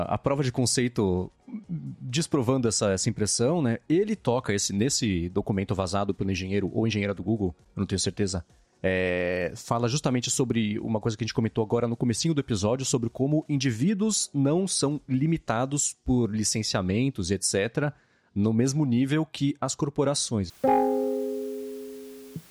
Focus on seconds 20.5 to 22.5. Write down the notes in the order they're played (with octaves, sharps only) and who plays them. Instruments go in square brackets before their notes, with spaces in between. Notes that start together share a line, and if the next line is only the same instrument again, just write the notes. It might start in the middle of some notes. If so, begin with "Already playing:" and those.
[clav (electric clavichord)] C4 G#4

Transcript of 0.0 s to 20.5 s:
a prova de conceito desprovando essa, essa impressão, né? Ele toca esse nesse documento vazado pelo engenheiro ou engenheira do Google, eu não tenho certeza. É, fala justamente sobre uma coisa que a gente comentou agora no comecinho do episódio, sobre como indivíduos não são limitados por licenciamentos e etc., no mesmo nível que as corporações.